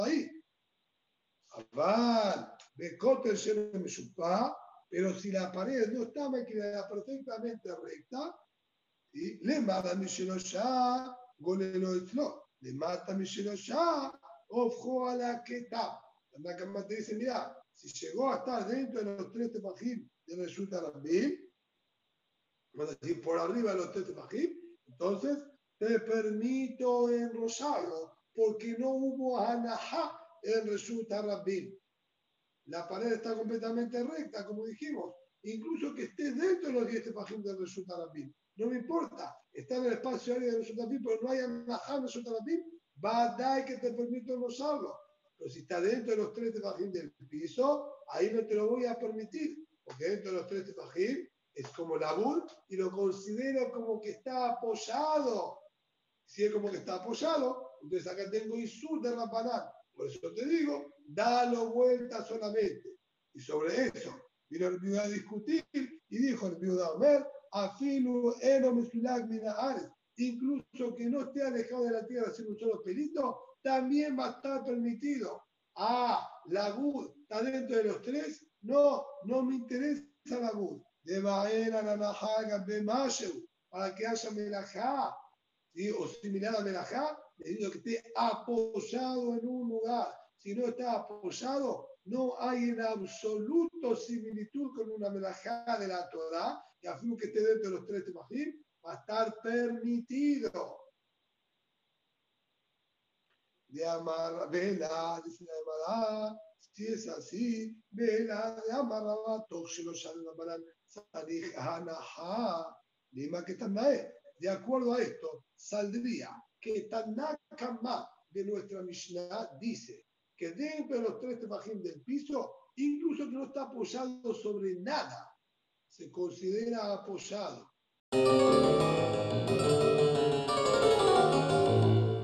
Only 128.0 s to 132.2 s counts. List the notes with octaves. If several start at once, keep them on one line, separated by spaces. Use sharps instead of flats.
C3 D#5
C3 D5
C#5
D2
D5
D#3
E3 D#5
G#2
G#2
A#1
D#2 D#5
E5
D3
E5
D#2 D#5
D3
C#3
C#3
C#3 D5
C#5
C#2 C5
A#4
C#3 A4
G#4
E3 G4
F#4
D#2 F4
D#2 C#4
G2 F4
A1
A1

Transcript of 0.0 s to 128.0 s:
ahí. Aval, Bekotel se me supa, pero si la pared no estaba equilibrada perfectamente recta, y le mata ya, golelo el le mata ya, ojo a la que está. La te dice, mira, si llegó a estar dentro de los tres tefajim de resulta Rabbi, vamos a decir por arriba de los tres tefajim, entonces te permito enrosarlo, porque no hubo anahá en resulta Rabbi. La pared está completamente recta, como dijimos. Incluso que esté dentro de los 10 tefajim del resulta Rabbi. No me importa. Está en el espacio aéreo del resulta Rabbi, pero no hay anahá en resulta Rabbi. Va a dar que te permito usarlo. Pero si está dentro de los tres tefajim del piso, ahí no te lo voy a permitir. Porque dentro de los tres tefajim es como labur y lo considero como que está apoyado. Si es como que está apoyado, entonces acá tengo Isur de Rampanán. Por eso te digo, dalo vuelta solamente. Y sobre eso vino el viuda a discutir y dijo el viuda Omer, afilu eno incluso que no esté alejado de la tierra sin un solo pelito, también va a estar permitido. Ah, la gud está dentro de los tres. No, no me interesa la gud. De Baena, Nanahaga, Bemasheu, para que haya melajá, o similar a melajá, digo que esté apoyado en un lugar. Si no está apoyado, no hay en absoluto similitud con una melajá de la Torah, que afirma que esté dentro de los tres temajim, va a estar permitido. De amar, vela, dice la si es así, vela, de anaha, lima que De acuerdo a esto, saldría que Tanakama de nuestra Mishnah dice que dentro de los tres tefajim del piso, incluso que no está apoyado sobre nada, se considera apoyado.